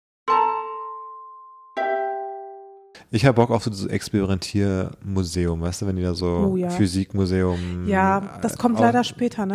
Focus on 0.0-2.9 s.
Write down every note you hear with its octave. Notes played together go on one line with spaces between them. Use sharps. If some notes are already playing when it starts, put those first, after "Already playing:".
A4 A5 A#5 C6
G4 E5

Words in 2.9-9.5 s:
Ich habe Bock auf so dieses Experimentiermuseum, weißt du, wenn die da so Oh, ja. Physikmuseum. Ja, das kommt auch- leider später, ne?